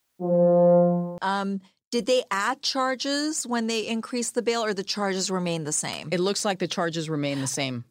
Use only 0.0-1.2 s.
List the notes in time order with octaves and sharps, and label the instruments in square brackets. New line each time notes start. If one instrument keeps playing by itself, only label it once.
[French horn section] F3